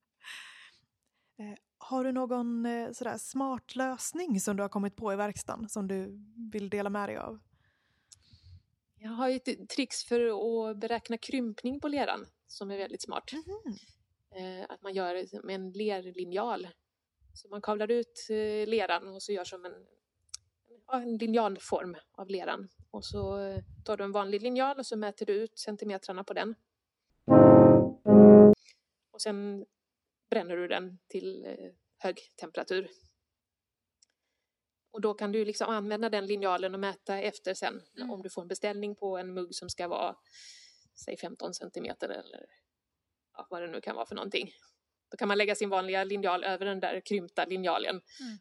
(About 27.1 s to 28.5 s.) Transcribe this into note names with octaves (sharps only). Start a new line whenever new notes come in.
F#2 A2 C#3 A3 C4 D#4
C#2 G#2 C3 F#3 G#3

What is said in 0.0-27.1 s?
Eh, Har du någon eh, sådär smart lösning som du har kommit på i verkstaden som du vill dela med dig av? Jag har ett trix för att beräkna krympning på leran som är väldigt smart. Mm -hmm. Att man gör med en lerlinjal. Så man kavlar ut leran och så gör som en, en linjalform av leran. Och så tar du en vanlig linjal och så mäter du ut centimetrarna på den.